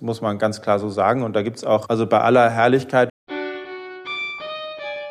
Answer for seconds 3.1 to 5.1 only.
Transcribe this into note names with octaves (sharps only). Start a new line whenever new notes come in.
D4 F#4
F#4
D6
D#5
D5 G#5